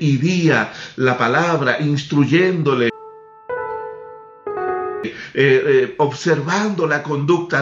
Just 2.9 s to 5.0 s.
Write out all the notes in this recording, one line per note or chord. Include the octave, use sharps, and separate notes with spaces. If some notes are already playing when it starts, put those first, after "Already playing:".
Already playing: A4
B4
A4
G#4
F#4
G#4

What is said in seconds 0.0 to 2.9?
y día la palabra, instruyéndole,